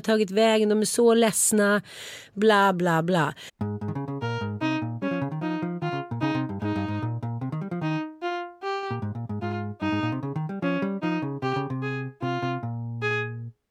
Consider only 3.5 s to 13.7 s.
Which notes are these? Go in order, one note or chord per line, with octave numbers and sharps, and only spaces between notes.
G#2
G#2
D#3
C#3
C#3
A#2 A#4
G#2
C3 D#4
A#2
G3 C#4
F3
C#3
D#3
F3 D#4
F3
D#3 F4
C#3
A#2
C#3 D#4
C3
G2
G#2 D#4
G2
G#2
A#2
A#2
C3
D#3
G3
F3
D#3 D#4
F4
G4
A#2
G#2
A#2
G#2
G#2 F4
G2 D#4
G#2
A#2
C3
C#3
D#3
G3
F3 C#4
G3
F3 D#4
C#3
C3 G4
C#3
C3
G#4
C3 F4
C3
A#2
G#4